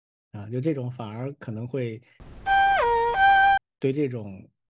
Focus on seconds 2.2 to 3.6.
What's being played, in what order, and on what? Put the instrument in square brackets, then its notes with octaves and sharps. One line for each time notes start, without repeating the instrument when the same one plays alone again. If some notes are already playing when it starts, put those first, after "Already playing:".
[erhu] G5
A#4
G5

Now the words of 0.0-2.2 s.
啊，就这种反而可能会